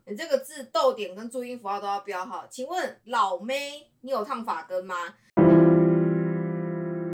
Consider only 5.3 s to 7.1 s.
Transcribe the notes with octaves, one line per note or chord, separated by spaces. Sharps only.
E3 G3 C4 F4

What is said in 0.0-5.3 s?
你这个字逗点跟注音符号都要标好。请问老妹你有烫发根吗？